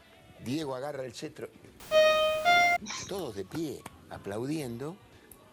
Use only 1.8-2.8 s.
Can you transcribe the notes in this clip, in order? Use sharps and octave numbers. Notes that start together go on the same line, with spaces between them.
D#5
F5